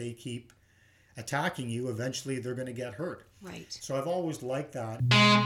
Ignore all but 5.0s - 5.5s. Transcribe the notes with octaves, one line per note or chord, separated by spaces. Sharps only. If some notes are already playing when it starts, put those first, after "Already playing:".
Already playing: B2
G#3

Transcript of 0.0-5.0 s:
they keep attacking you, eventually they're going to get hurt. Right. So I've always liked that